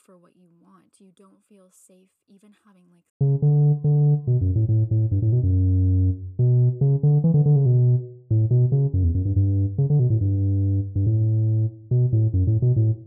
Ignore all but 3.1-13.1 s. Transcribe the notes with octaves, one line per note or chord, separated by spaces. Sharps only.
C#3
D3
D3
B2
F#2
A2
A2
A2
G2
A2
B2
F#2
B2
C#3
D3
E3
D3
D3
C#3
B2
A2
B2
C#3
F#2
E2
F#2
G2
G2
C#3
D3
B2
A2
G2
G2
A2
B2
A2
F#2
A2
B2
A2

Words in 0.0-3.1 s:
for what you want. You don't feel safe even having like